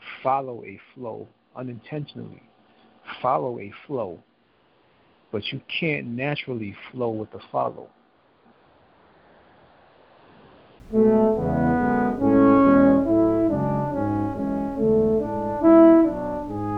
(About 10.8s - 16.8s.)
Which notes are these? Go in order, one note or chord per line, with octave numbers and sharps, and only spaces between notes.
B2 G#3 A3
E2 C#3 E3 G#3 B3
F#2 D3 G#3
A2 G#3 C#4
E2 B2 G#3
A2 F#3 E4
F#2 C#3 G#3 D4
G#2 F#3 C#4
F#2 E3 G#3 C#4
E2 D3 G#3 A3
A2 G#3 D4
B2 G#3 E4
B2 F#3 D4
G#2 G#4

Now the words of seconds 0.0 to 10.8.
follow a flow unintentionally, follow a flow, but you can't naturally flow with the follow.